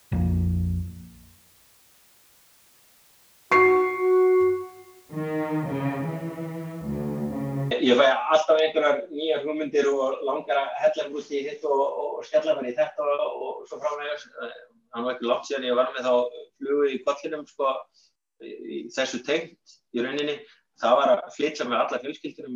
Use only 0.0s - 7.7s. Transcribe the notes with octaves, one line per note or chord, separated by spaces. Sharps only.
A#1 F2 A#2
F#4 C#6 C7
F#4
D#3
C#3
E3
D2
C#3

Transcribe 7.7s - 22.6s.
ég fæ alltaf einhverjar nýjar hugmyndir og langar að hella mér út í hitt og, og skella mér í þetta og, og svo frámægast. Það var ekki langt síðan ég var með þá flugu í kollinum sko, í, þessu tengt í rauninni. Það var að flytja með alla fjölskyldunum